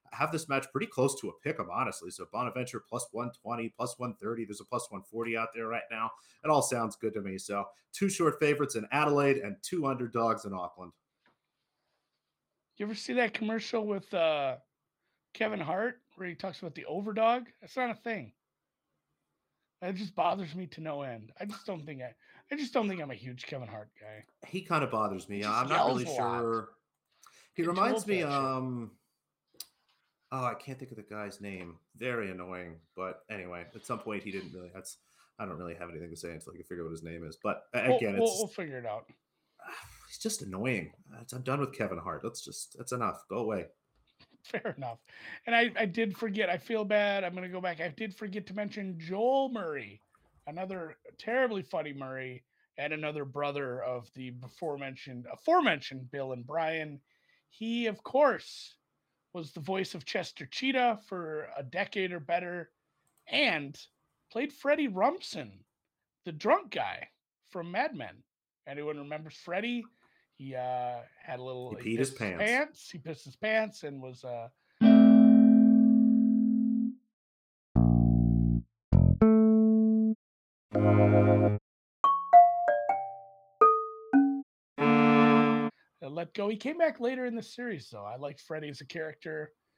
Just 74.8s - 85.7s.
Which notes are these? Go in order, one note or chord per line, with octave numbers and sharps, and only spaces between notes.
A3 C4 D5 E5
A#1
F1
A3
G#2 C4 D#4 F4
C#6
F5
D5
G5
A4
C#4
D3 A#3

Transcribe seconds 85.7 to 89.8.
let go. He came back later in the series, though. I liked Freddie as a character.